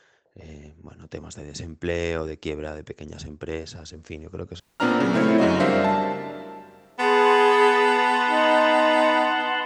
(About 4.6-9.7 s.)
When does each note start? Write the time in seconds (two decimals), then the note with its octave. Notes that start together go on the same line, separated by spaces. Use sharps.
4.80 A#2 B3 C4 D4 A#5 F6
5.00 C#3 F#3
5.13 A3 C4 E4 C5 C#5
5.38 F#2 C#3 F#4 D#5
5.59 G3 D4 A#4 C5 E5 F5
5.84 A5
6.99 B3 G#4 F#5 A5 C6
8.27 D#4